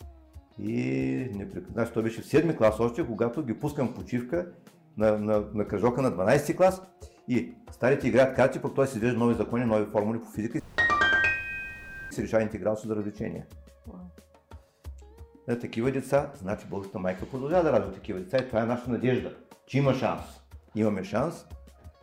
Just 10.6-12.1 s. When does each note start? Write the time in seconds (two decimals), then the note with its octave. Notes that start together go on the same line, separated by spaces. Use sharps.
10.78 A#6
10.90 D6
11.01 G6
11.13 G6
11.24 D#7